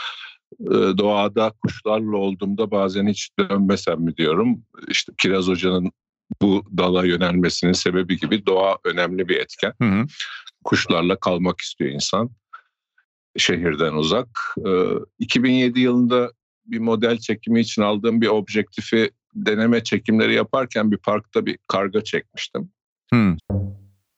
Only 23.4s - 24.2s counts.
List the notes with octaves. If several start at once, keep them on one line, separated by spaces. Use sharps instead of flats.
G2